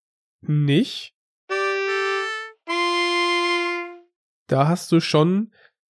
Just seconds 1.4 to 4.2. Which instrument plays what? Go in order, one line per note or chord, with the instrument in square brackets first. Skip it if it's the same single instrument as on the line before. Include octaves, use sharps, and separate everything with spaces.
[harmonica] G4 [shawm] D5
[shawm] A4
[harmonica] F4 [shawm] C6